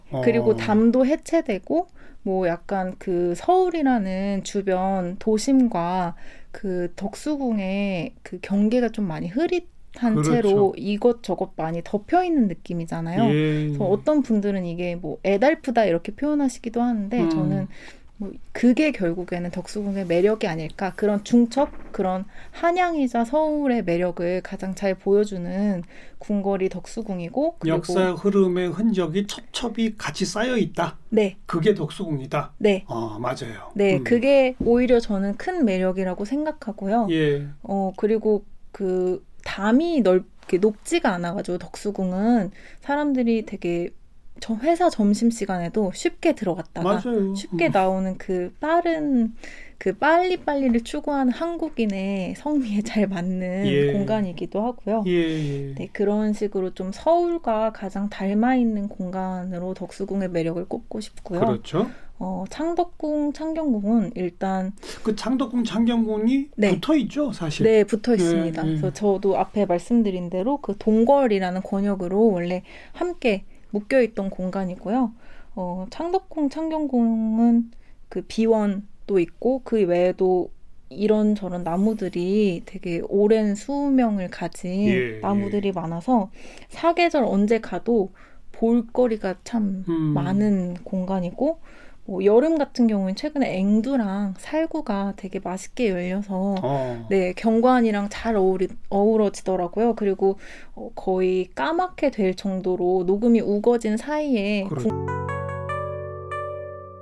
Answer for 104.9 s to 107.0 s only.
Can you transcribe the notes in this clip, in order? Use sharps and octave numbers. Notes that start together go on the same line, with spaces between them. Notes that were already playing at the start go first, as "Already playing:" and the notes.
Already playing: F#2 C#3 F#3 F#4 A4
B4
C#5
C#5
D5
D5